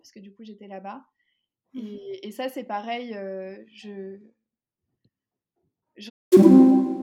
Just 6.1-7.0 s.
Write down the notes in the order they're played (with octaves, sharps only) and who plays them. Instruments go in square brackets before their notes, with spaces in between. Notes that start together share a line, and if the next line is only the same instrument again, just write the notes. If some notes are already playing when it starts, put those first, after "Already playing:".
[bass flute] F#4
G3
E4
C4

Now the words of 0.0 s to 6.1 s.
parce que du coup, j'étais là-bas. Et, ça, c'est pareil, euh, je je